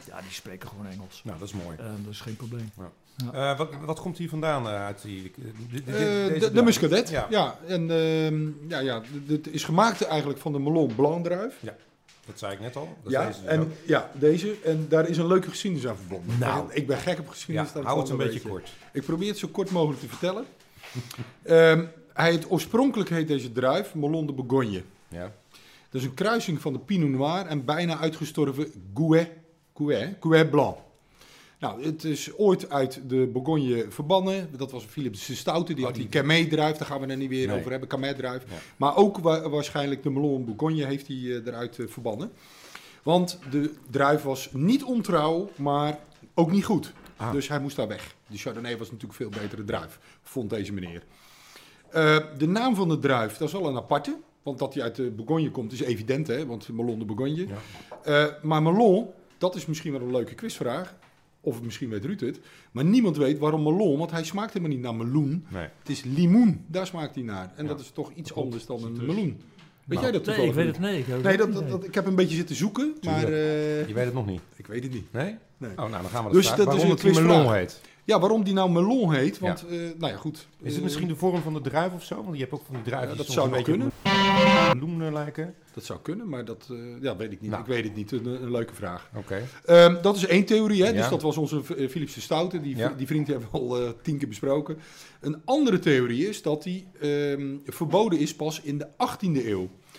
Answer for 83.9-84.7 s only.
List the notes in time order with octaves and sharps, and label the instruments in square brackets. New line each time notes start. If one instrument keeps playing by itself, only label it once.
[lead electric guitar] G3 [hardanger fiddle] D5
[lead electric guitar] G3 [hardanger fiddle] C5
[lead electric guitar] G3
E3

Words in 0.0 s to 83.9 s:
ja, die spreken gewoon Engels. Nou, dat is mooi. En dat is geen probleem. Eh, wat, wat komt hier vandaan eh, uit die... eh, Eh, de, de? Muscadet. Ja. Ja. en ehm, ja, ja, dit is gemaakt eigenlijk van de Melon Blanc druif. Dat zei ik net al. Dat Ja, deze dus en, ook. ja, deze. En daar is een leuke geschiedenis aan verbonden. Nou. ik ben gek op ja, geschiedenis. dat hou het een beetje kort. Ik probeer het zo kort mogelijk te vertellen. Ehm, hij het, oorspronkelijk heet deze druif Melon de Bourgogne. Ja. Dat is een kruising van de Pinot Noir en bijna uitgestorven Gouet, Gouet, Gouet Blanc. Nou, het is ooit uit de Bourgogne verbannen. Dat was Philips de Stoute. Die Oh, had die die- Camet druif. Daar gaan we het niet weer Nee. over hebben. Camet druif. Ja. Maar ook wa- waarschijnlijk de Melon Bourgogne heeft hij eh, eruit eh, verbannen. Want de druif was niet ontrouw, maar ook niet goed. Ah. Dus hij moest daar weg. De Chardonnay was natuurlijk veel betere druif, vond deze meneer. Eh, de naam van de druif, dat is wel een aparte. Want dat hij uit de Bourgogne komt is evident, hè? want Melon de Bourgogne. Ja. Maar Melon, dat is misschien wel een leuke quizvraag. Of misschien weet Ruud het. Maar niemand weet waarom Melon, want hij smaakt helemaal niet naar meloen. Nee. Het is limoen, daar smaakt hij naar. En Ja. dat is toch iets Klopt, anders dan een meloen. Weet Nou, jij dat Nee, toevallig? ik weet het nee. Ik Nee, dat, niet, dat, nee. dat- ik heb een beetje zitten zoeken, maar eh, Je weet het nog niet. ik weet het niet. Nee? Nee. Oh, nou, dan gaan we Dus dus dat is waarom een het melon heet. Ja, waarom die nou melon heet, want eh, nou ja, goed. Is het Eh, misschien de vorm van de druif of zo? Want je hebt ook van die druiven Ja, die dat zou een beetje kunnen.